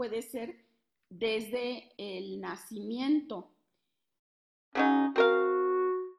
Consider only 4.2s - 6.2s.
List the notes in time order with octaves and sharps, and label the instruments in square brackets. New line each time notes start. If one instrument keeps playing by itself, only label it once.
[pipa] C#3 F#3 D#4 [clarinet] C#4
[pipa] C4 A#4 F5 [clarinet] F#4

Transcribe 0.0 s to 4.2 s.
puede ser desde el nacimiento,